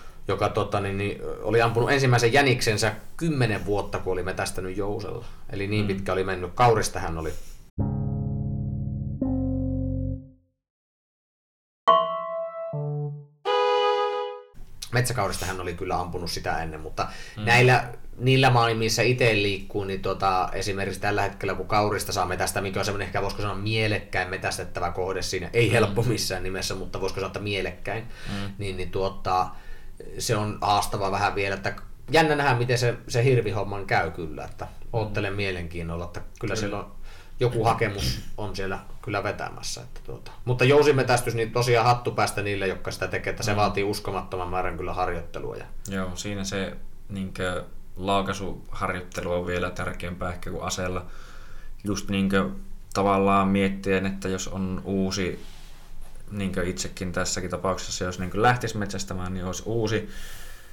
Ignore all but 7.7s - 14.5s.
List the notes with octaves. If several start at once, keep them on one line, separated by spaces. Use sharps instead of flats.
E1 G#2 C#3
F#1 C4
E5 C6 C#6
D3
G#4 B4